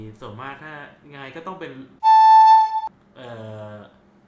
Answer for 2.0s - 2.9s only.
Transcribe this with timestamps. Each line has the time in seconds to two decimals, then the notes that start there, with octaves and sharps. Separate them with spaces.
2.04 A5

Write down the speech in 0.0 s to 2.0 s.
ส่วนมากถ้ายังไงก็ต้องเป็น